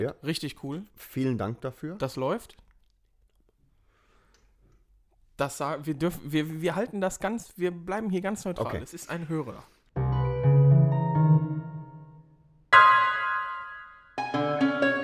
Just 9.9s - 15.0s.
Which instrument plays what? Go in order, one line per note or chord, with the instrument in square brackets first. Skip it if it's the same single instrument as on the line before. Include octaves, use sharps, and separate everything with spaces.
[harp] C2
B4
D7
C#3
E3
A#5
D#3
[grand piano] C6 D#6 F6 F#6 G#6 B6
[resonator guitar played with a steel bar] G#5
D3
C#4
C#5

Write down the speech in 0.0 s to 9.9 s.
Ja. Richtig cool. Vielen Dank dafür. Das läuft. Das wir dürfen, wir, wir halten das ganz, wir bleiben hier ganz neutral. Okay. Es ist ein Hörer.